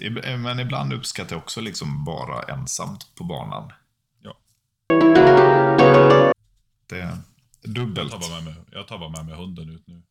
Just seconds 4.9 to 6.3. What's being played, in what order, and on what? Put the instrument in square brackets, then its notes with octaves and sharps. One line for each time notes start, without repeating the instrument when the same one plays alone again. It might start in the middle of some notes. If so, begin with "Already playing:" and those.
Already playing: [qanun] E3 G3 C#5
E4
C#3 F#3 A#3 F#4
A#4
G4
C#3 F#3 B3 C#5
C#5
D5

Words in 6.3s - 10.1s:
Det är Jag dubbelt. tar, bara med mig, jag tar bara med mig hunden ut nu.